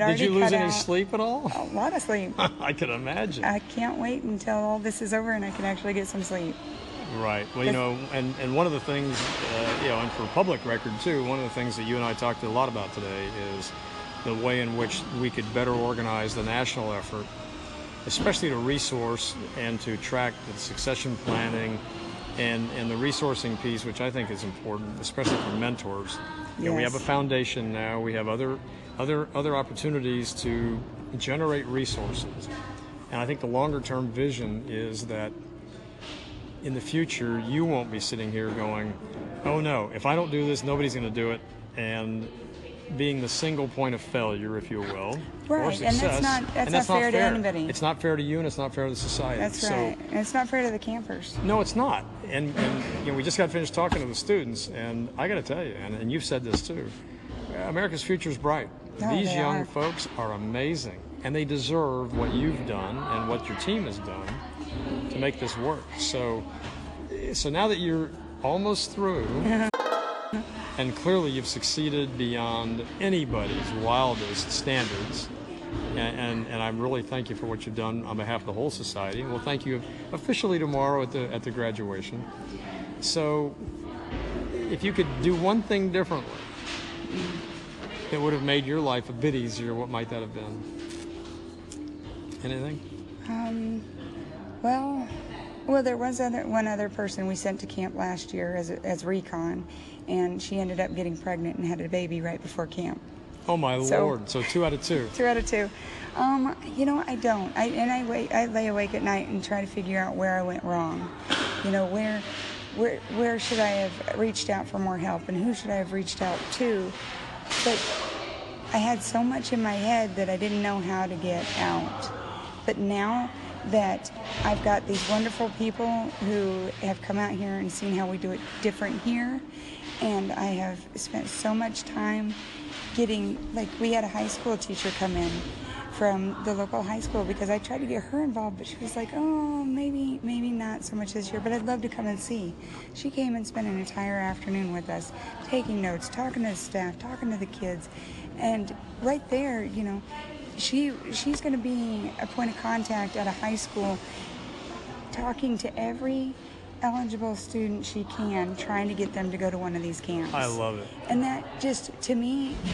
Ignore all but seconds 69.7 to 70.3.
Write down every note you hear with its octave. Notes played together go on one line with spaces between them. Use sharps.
C5
G#4
D#5
E5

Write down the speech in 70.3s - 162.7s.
and clearly you've succeeded beyond anybody's wildest standards, and, and, and I really thank you for what you've done on behalf of the whole society. We'll thank you officially tomorrow at the at the graduation. So, if you could do one thing differently that would have made your life a bit easier, what might that have been? Anything? Um, well, well, there was other, one other person we sent to camp last year as, as recon, and she ended up getting pregnant and had a baby right before camp. Oh my So- lord! So two out of two. Two out of two. Um, you know, I don't. I and I wait. I lay awake at night and try to figure out where I went wrong. You know, where, where, where should I have reached out for more help, and who should I have reached out to? But I had so much in my head that I didn't know how to get out. But now, that I've got these wonderful people who have come out here and seen how we do it different here. And I have spent so much time getting, like, we had a high school teacher come in from the local high school because I tried to get her involved, but she was like, oh, maybe, maybe not so much this year, but I'd love to come and see. She came and spent an entire afternoon with us, taking notes, talking to the staff, talking to the kids. And right there, you know, she she's going to be a point of contact at a high school talking to every eligible student she can trying to get them to go to one of these camps I love it. and that just to me